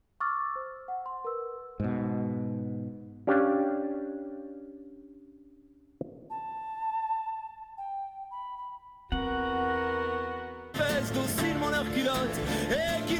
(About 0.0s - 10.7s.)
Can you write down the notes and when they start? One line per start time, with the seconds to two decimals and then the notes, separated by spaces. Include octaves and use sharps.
0.20 C#6 D6 E6 F6 A6
0.56 C5
0.88 F#5
1.06 C6
1.25 A#4 B4 E6
1.80 G#2 B2
3.27 C#4 D4 G4 F5
6.30 A5
7.78 G5
8.31 B5
8.58 B5
9.12 E2 B3 C4 F#4 A#4 F#5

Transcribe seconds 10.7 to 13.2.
baissent docilement leurs culottes et qui